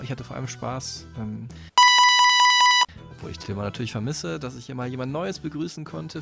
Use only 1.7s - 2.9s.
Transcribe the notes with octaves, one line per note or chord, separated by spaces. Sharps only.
B5